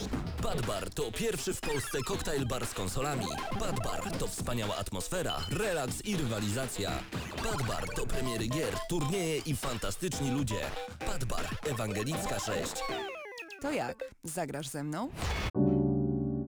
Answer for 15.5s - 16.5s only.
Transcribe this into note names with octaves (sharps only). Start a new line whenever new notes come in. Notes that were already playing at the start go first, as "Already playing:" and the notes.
D2 C#3 G3 D4 F#4